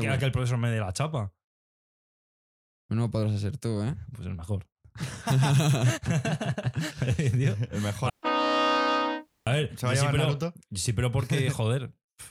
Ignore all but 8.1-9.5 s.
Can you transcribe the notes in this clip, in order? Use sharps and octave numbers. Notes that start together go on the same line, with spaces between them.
B3 C#4 D#4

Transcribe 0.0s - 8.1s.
que, a que el profesor me dé la chapa. No podrás ser tú, ¿eh? Pues el mejor. Tío. El mejor.